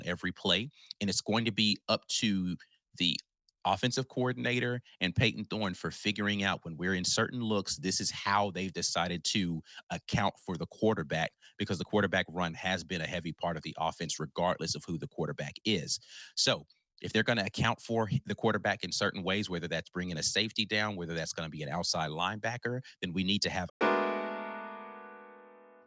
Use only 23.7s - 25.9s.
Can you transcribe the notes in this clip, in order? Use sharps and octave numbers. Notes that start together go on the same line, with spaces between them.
G#3 A3 B3 D4 F#4 A#4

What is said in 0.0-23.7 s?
every play, and it's going to be up to the offensive coordinator and Payton Thorne for figuring out when we're in certain looks, this is how they've decided to account for the quarterback because the quarterback run has been a heavy part of the offense, regardless of who the quarterback is. So, if they're going to account for the quarterback in certain ways, whether that's bringing a safety down, whether that's going to be an outside linebacker, then we need to have